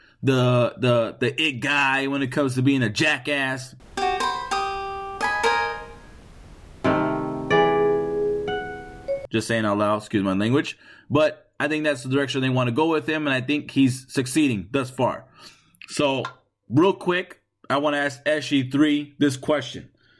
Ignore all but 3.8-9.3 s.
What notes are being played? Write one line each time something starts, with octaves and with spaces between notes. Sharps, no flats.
F#4 G4
C5 B5
G4 D#6
D#5 G#5 B5
A#4 C5 D#5 G#5
C3 D#3 A3
E3 G#4 D5
F#5
C#5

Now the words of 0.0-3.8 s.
the, the, the it guy when it comes to being a jackass.